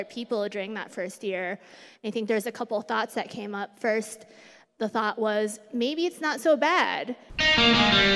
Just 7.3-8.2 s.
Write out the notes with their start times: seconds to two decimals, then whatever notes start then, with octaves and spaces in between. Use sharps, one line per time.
7.40 D#4
7.58 A#3
7.74 G#3
7.92 G3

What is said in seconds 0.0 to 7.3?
people during that first year. I think there's a couple thoughts that came up. First, the thought was maybe it's not so bad.